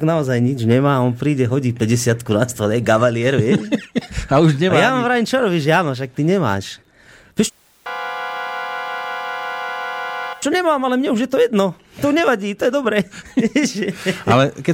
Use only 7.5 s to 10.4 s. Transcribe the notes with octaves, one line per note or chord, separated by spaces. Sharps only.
B4 C5 F5 F#5 G#5 D6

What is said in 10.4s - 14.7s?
čo, nemám, ale mne už je to jedno. To nevadí, to je dobré. ale keď